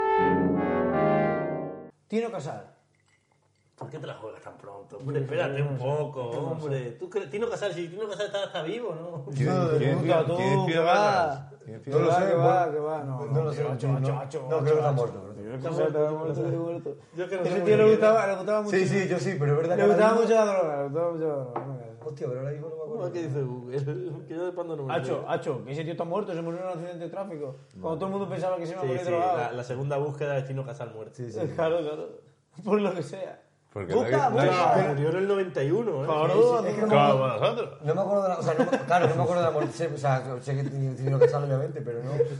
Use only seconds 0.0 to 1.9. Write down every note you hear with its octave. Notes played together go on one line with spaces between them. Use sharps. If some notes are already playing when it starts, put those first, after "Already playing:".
Already playing: G4 A4
F#2 D3 F3 G#3
E2 B2 F#3 A3 F#4 G#4
D#2 D#3 G#3 F4 G4
G1 F#2 D#3